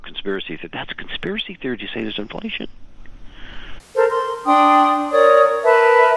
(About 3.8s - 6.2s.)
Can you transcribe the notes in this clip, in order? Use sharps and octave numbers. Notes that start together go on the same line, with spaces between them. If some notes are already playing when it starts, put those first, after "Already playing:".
A4 A#4 C5
C6
D4 G5 C6 D#6
A#4 C#5 D5 D#6
A#4 B4 E5 A5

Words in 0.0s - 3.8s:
conspiracy theory. That's a conspiracy theory to say there's inflation.